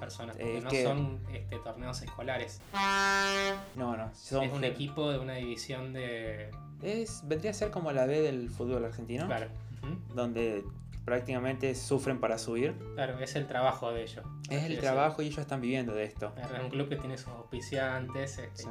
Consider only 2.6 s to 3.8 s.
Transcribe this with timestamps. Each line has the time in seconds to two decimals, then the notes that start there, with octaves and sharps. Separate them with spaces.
2.75 G3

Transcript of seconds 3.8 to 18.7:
No, no. son- es un equipo de una división de... Es, vendría a ser como la B del fútbol argentino, Claro. donde prácticamente sufren para subir. Claro, es el trabajo de ellos. Es el trabajo y ellos están viviendo de esto. Es un club que tiene sus auspiciantes este, Sí.